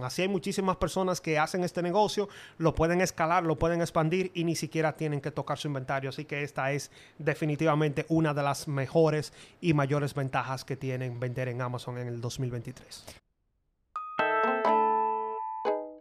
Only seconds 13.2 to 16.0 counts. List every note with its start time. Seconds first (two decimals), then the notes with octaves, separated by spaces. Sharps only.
13.96 D#6
14.19 D#3 A4 E5 G6
14.43 A#3 C4
14.65 A3 D4 E4 A5 B5
15.65 D#4 G#4 B4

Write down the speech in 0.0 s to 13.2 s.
Así hay muchísimas personas que hacen este negocio, lo pueden escalar, lo pueden expandir y ni siquiera tienen que tocar su inventario. Así que esta es definitivamente una de las mejores y mayores ventajas que tienen vender en Amazon en el 2023.